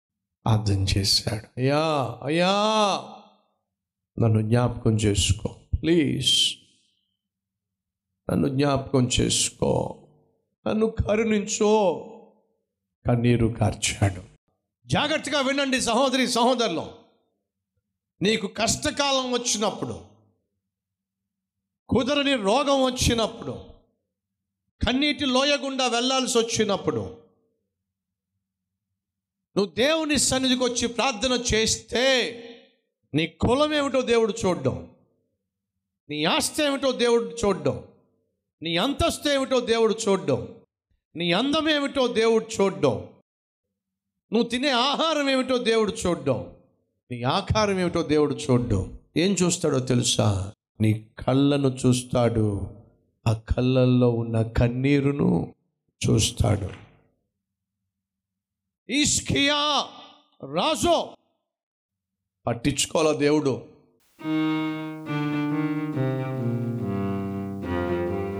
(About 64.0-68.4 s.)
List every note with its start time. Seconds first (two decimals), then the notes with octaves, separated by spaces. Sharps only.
64.22 D#3 D#4
65.07 D3 D4
65.50 D#3
65.94 C3
66.36 A#2
66.79 G2
67.63 F2 F3
68.07 G2 G3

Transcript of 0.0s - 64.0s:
అర్థం చేశాడు. అయ్యా అయ్యా నన్ను జ్ఞాపకం చేసుకో ప్లీజ్. నన్ను జ్ఞాపకం చేసుకో నన్ను కరుణించో. కన్నీరు కార్చాడు. జాగ్రత్తగా వినండి సహోదరి సహోదరులు. నీకు కష్టకాలం వచ్చినప్పుడు కుదరని రోగం వచ్చినప్పుడు కన్నీటి లోయ గుండా వెళ్ళాల్సి వచ్చినప్పుడు నువ్వు దేవుని సన్నిధికి వచ్చి ప్రార్థన చేస్తే నీ కులం ఏమిటో దేవుడు చూడడం. నీ ఆస్తి ఏమిటో దేవుడు చూడడం. నీ అంతస్తు ఏమిటో దేవుడు చూడడం. నీ అందం ఏమిటో దేవుడు చూడడం. నువ్వు తినే ఆహారం ఏమిటో దేవుడు చూడడం. నీ ఆకారం ఏమిటో దేవుడు చూడడం. ఏం చూస్తాడో తెలుసా? నీ కళ్ళను చూస్తాడు. ఆ కళ్ళల్లో ఉన్న కన్నీరును చూస్తాడు. ఈస్కియా రాజు! పట్టించుకోవాల దేవుడు?